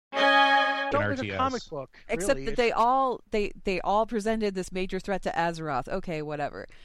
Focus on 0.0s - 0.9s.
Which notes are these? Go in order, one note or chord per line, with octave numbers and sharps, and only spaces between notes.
C#4 D#5 G#5